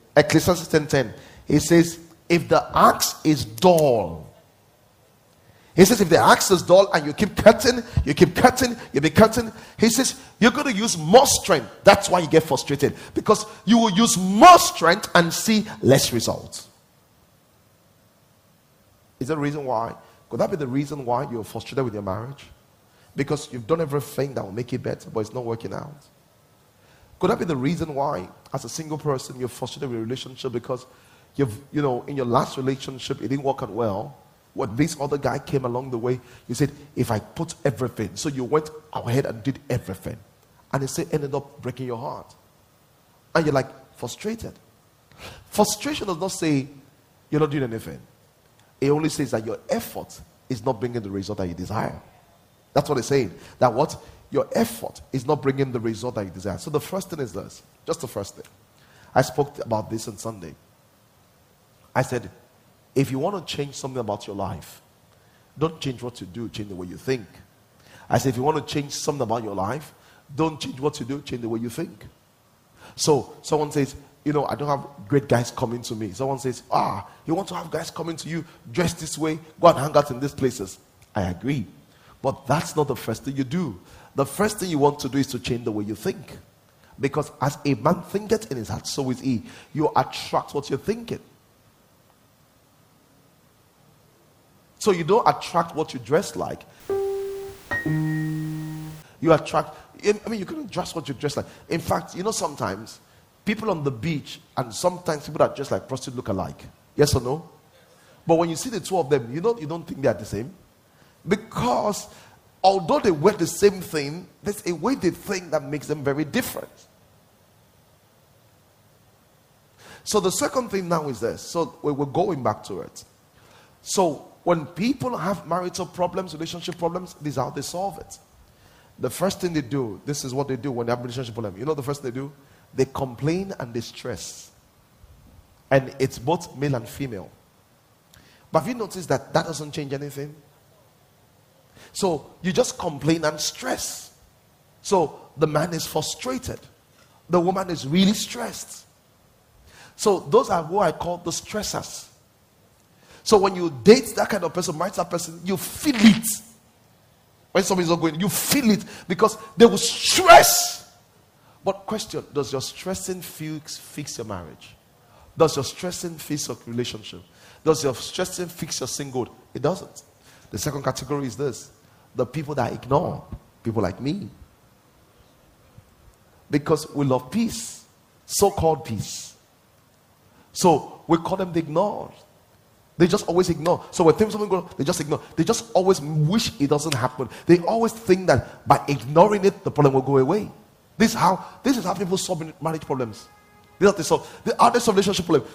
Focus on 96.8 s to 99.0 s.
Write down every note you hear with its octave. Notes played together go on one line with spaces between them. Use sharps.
G4
A#6
D#3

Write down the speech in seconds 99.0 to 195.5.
You attract, I mean, you couldn't dress what you dress like. In fact, you know, sometimes people on the beach and sometimes people that dress like prostitutes look alike. Yes or no? But when you see the two of them, you don't, you don't think they are the same. Because although they wear the same thing, there's a way they think that makes them very different. So the second thing now is this. So we're going back to it. So when people have marital problems, relationship problems, this is how they solve it. The first thing they do, this is what they do when they have relationship problem. You know the first thing they do? They complain and they stress. And it's both male and female. But have you noticed that that doesn't change anything? So you just complain and stress. So the man is frustrated. The woman is really stressed. So those are who I call the stressors. So when you date that kind of person, marry that person, you feel it. When somebody's not going, you feel it because they will stress. But question: Does your stressing fix fix your marriage? Does your stressing fix your relationship? Does your stressing fix your single? It doesn't. The second category is this: the people that ignore people like me, because we love peace, so-called peace. So we call them the ignored. They just always ignore. So when things something go, they just ignore. They just always wish it doesn't happen. They always think that by ignoring it, the problem will go away. This is how this is how people solve marriage problems. This is how solve the others of relationship problem.